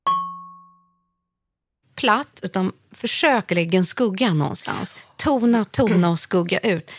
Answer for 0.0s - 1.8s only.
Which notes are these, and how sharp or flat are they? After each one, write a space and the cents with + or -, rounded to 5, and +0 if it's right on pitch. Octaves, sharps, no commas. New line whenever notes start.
C#6 -15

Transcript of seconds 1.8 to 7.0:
platt, utan försök lägga en skugga någonstans. Tona, tona och skugga ut.